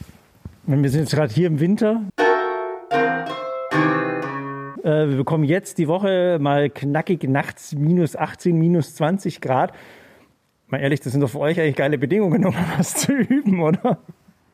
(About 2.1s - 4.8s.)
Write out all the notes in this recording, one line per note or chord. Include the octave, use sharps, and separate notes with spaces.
F4 F#4 A4 A#4 E5 G5
E2 C4 A#4 F5
C5 E5
C3 D#3 E3 C4
C#3